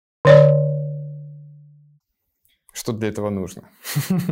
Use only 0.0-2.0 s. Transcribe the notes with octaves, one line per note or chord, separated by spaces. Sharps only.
D3 C#5 D5